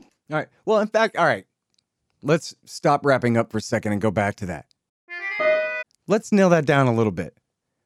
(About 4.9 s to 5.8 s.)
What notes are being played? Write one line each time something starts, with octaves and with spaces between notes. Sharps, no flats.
F4
G4
G#4
B4 D#5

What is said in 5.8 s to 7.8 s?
Let's nail that down a little bit.